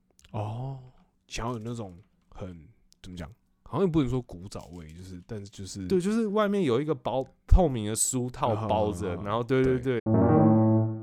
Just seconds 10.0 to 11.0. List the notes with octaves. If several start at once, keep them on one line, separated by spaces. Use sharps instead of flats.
A2
F#2
A#2
D#3
A2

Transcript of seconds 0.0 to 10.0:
哦，想要有那种很怎么讲，好像也不能说古早味，就是但是就是对，就是外面有一个包透明的书套啊包着，然后对对对。